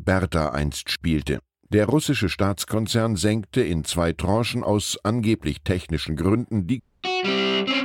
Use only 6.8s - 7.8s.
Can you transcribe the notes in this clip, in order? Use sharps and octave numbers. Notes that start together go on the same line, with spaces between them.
F#4
G3 C4
C4 C#4